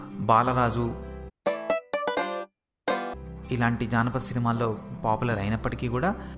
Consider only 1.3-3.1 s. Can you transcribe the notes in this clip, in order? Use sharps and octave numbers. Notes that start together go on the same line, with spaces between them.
E3 A3 E4 D5
E5
D5
B4
G3 D4 F4 C5
E3 G3 B3 F4 C5